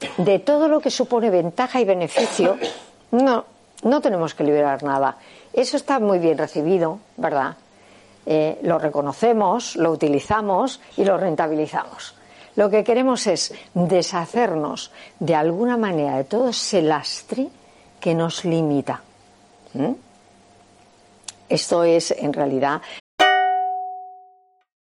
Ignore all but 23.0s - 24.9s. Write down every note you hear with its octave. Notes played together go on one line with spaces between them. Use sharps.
G4 D#5 F#5